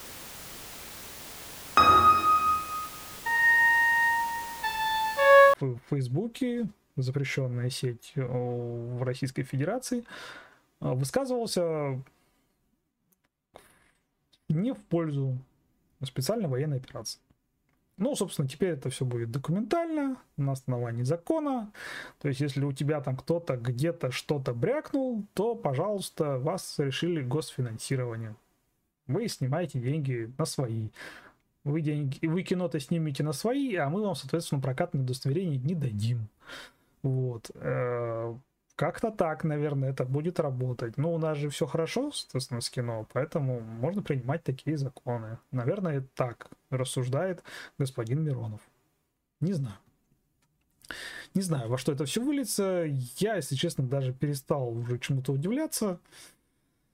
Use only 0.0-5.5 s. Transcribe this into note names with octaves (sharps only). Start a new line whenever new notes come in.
D#6
A#5
A5
C#5